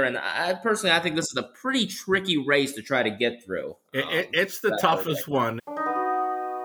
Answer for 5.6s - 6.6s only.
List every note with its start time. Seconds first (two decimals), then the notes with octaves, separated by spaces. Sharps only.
5.67 D4
5.77 D#4
5.86 B3
5.96 F#4